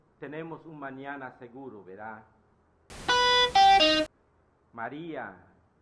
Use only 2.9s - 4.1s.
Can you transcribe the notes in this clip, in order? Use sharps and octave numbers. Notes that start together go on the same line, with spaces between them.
B4
G4
D#4